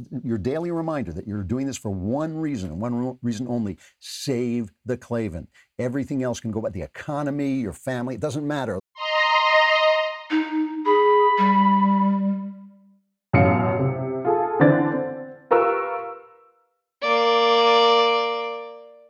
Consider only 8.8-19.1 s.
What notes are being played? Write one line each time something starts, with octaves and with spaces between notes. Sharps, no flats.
D#5 A#5 C6
D#4
G#4 B5
G3
A1 F#2 B2 F5 C7 C#7
C3
F4 G#4 A4
D3 E3 C4 B4 D5 A6
C4
F4 G4 A#4 B4 C#6 E6
A#3 D5